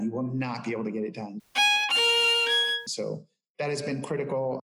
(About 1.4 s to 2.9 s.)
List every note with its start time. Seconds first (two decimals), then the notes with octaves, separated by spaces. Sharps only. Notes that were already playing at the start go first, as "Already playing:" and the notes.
1.55 G#5
1.91 A#4 F6
2.48 G#6